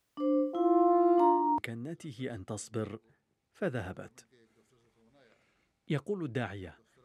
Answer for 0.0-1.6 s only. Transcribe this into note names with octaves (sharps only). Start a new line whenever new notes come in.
D4 C5
E4 F4
D4 A#5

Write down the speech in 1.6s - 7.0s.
كنته أن تصبر فذهبت. يقول الداعية